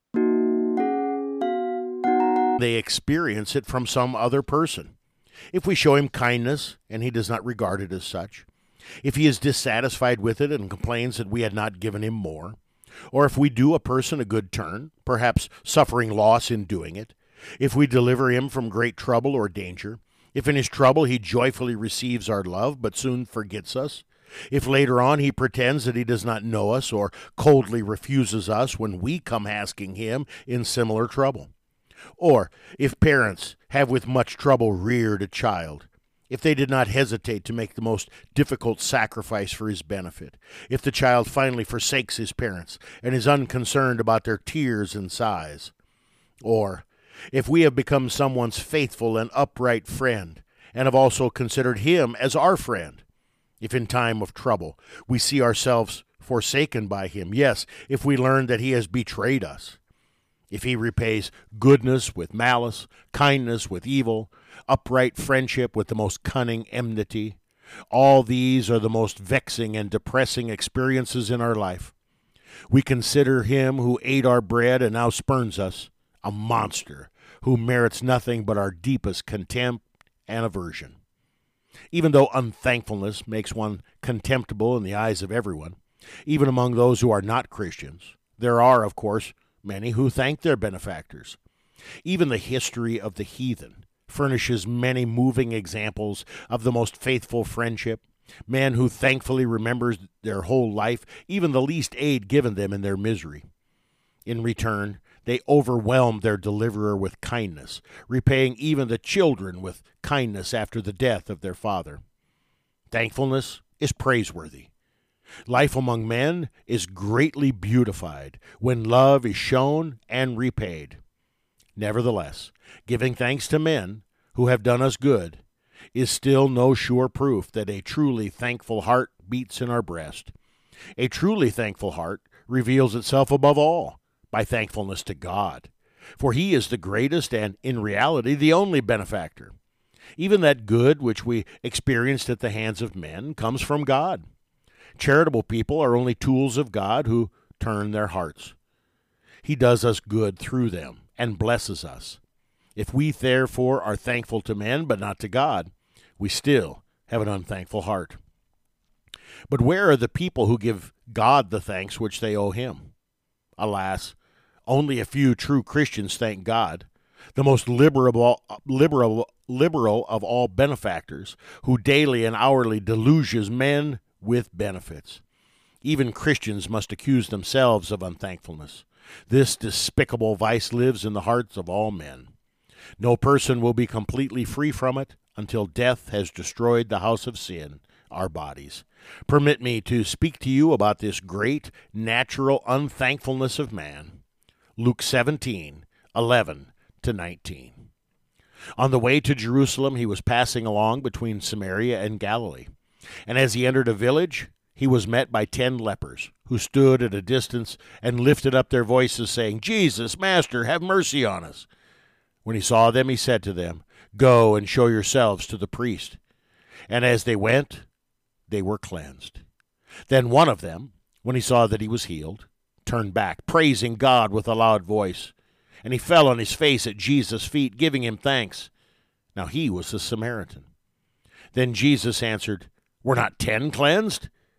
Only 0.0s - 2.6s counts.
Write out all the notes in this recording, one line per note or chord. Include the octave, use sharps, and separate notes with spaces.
A#3 D#4 F#4
C#4 G#4 F#5
B3 F#4 F5
B3 D#4 F#4 F#5
A#5
F#5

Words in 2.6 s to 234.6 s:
they experience it from some other person. If we show him kindness and he does not regard it as such, if he is dissatisfied with it and complains that we had not given him more, or if we do a person a good turn, perhaps suffering loss in doing it, if we deliver him from great trouble or danger, if in his trouble he joyfully receives our love but soon forgets us, if later on he pretends that he does not know us or coldly refuses us when we come asking him in similar trouble, or if parents have with much trouble reared a child, if they did not hesitate to make the most difficult sacrifice for his benefit, if the child finally forsakes his parents and is unconcerned about their tears and sighs, or if we have become someone's faithful and upright friend and have also considered him as our friend, if in time of trouble we see ourselves forsaken by him, yes, if we learn that he has betrayed us, if he repays goodness with malice, kindness with evil, upright friendship with the most cunning enmity, all these are the most vexing and depressing experiences in our life. We consider him who ate our bread and now spurns us a monster who merits nothing but our deepest contempt and aversion. Even though unthankfulness makes one contemptible in the eyes of everyone, even among those who are not Christians, there are, of course, many who thank their benefactors. Even the history of the heathen furnishes many moving examples of the most faithful friendship, men who thankfully remembers their whole life, even the least aid given them in their misery. In return, they overwhelmed their deliverer with kindness, repaying even the children with kindness after the death of their father. Thankfulness is praiseworthy. Life among men is greatly beautified when love is shown and repaid. Nevertheless, giving thanks to men who have done us good is still no sure proof that a truly thankful heart beats in our breast. A truly thankful heart reveals itself above all by thankfulness to God, for He is the greatest and, in reality, the only benefactor. Even that good which we experienced at the hands of men comes from God. Charitable people are only tools of God who turn their hearts. He does us good through them and blesses us. If we therefore are thankful to men but not to God, we still have an unthankful heart. But where are the people who give God the thanks which they owe him? Alas, only a few true Christians thank God, the most liberal, liberal, liberal of all benefactors, who daily and hourly deluges men with benefits. Even Christians must accuse themselves of unthankfulness. This despicable vice lives in the hearts of all men. No person will be completely free from it until death has destroyed the house of sin, our bodies. Permit me to speak to you about this great natural unthankfulness of man. Luke 17, 11 to 19. On the way to Jerusalem, he was passing along between Samaria and Galilee. And as he entered a village, he was met by ten lepers, who stood at a distance and lifted up their voices, saying, Jesus, Master, have mercy on us. When he saw them, he said to them, Go and show yourselves to the priest. And as they went, they were cleansed. Then one of them, when he saw that he was healed, turned back, praising God with a loud voice. And he fell on his face at Jesus' feet, giving him thanks. Now he was a Samaritan. Then Jesus answered, Were not ten cleansed?